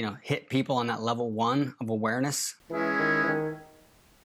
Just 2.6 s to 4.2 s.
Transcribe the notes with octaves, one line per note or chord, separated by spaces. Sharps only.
E3 G#3 C#4 E4 G#4
D#3
E3
D#3